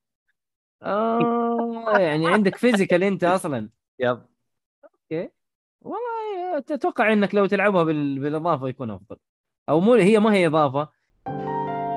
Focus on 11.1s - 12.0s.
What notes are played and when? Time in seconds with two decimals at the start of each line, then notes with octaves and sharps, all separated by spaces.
11.26 D3 G3 C4 G5
11.47 A#5
11.67 F5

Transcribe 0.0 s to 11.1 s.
آه يعني عندك physical أنت أصلا. Yep. والله أتوقع إنك لو تلعبها بال... بالإضافة يكون أفضل. أو مو هي ما هي إضافة